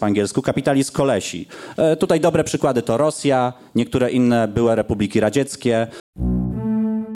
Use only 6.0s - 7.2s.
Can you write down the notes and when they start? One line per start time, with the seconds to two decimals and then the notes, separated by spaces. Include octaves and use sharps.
6.18 B1
6.53 A3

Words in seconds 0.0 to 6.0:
po angielsku, kapitalizm kolesi. E, tutaj dobre przykłady to Rosja, niektóre inne były republiki radzieckie,